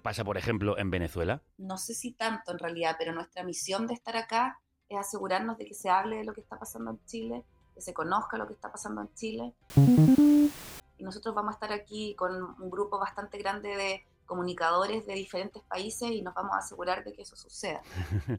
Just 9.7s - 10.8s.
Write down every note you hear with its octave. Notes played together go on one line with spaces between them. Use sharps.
C#3
B3
D#3
C4
D4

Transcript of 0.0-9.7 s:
pasa, por ejemplo, en Venezuela? No sé si tanto en realidad, pero nuestra misión de estar acá es asegurarnos de que se hable de lo que está pasando en Chile, que se conozca lo que está pasando en Chile.